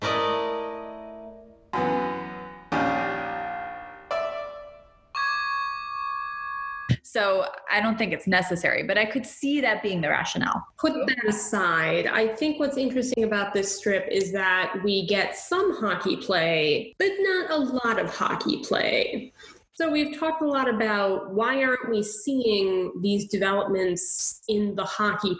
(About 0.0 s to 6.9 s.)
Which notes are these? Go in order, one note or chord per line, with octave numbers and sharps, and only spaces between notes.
A3 E4 A#4 D5 D#5
F#2 E3 B3
A#1 D#2 C#4 D4 G4
D5 E5
C#6 D6 G#6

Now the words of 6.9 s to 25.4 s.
So I don't think it's necessary, but I could see that being the rationale. Put that aside. I think what's interesting about this strip is that we get some hockey play, but not a lot of hockey play. So we've talked a lot about why aren't we seeing these developments in the hockey